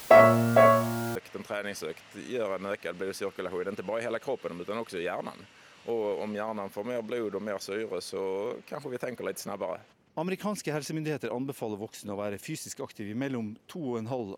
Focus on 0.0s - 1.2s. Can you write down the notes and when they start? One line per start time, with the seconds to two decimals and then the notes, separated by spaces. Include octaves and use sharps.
0.10 A#2 C#5 E5
0.56 C#5 E5